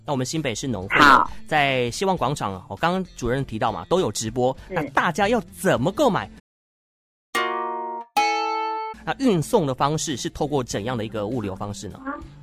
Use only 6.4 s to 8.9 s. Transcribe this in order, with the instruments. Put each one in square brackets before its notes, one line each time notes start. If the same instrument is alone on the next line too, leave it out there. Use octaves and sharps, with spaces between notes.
[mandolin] A#3 [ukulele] F4 F#4 D#5
[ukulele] E4 G#5 [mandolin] A4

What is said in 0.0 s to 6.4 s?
那我们新北市农会在希望广场，我刚刚主任提到嘛，都有直播。那大家要怎么购买？